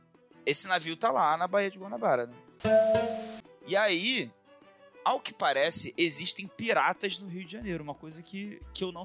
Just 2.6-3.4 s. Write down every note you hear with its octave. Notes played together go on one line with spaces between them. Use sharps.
A3
A#3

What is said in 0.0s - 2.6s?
esse navio tá lá na Baía de Guanabara, né?